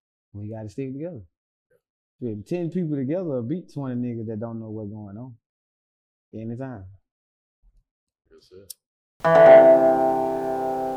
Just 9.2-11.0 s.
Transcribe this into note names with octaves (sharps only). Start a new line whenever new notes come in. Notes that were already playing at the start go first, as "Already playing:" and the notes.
E3
D3
C3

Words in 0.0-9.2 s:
we gotta stick together. Yeah, Ten people together will beat 20 niggas that don't know what's going on. Anytime. Yes, sir.